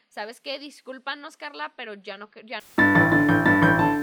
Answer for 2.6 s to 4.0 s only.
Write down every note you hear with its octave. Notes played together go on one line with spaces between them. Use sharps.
G2 A6
A1 A6
D3 A6
A1 G6
G2 A6
A1 G6
D3 A5